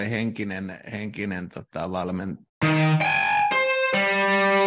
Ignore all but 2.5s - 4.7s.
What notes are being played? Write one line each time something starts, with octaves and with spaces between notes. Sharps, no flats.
D#3
G5 G#5
C5
G3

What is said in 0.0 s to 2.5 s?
henkinen, henkinen tota, valmen,